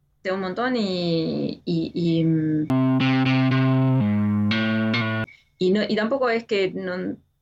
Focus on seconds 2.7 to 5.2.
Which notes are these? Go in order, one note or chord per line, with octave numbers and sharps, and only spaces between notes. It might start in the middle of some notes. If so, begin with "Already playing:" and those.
Already playing: C3
C3
C3
C3
G#2
A2
A#2
A2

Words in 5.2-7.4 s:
no, y tampoco es que, no,